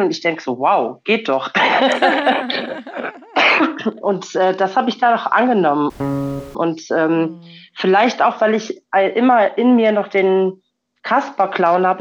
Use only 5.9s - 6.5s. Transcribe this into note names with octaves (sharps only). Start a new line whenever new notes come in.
C#3